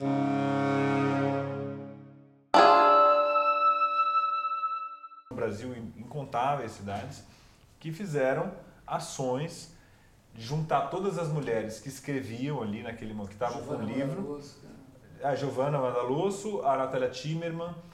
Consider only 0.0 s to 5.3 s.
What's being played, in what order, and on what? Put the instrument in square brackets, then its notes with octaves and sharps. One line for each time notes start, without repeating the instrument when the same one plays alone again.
[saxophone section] G#2 C#3
[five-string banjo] D4 F4 G#4 [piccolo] E6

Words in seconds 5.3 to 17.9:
Brasil incontáveis cidades que fizeram ações de juntar todas as mulheres que escreviam ali naquele momento, que estavam com o livro. A Giovanna Madalusso, a Natália Timmerman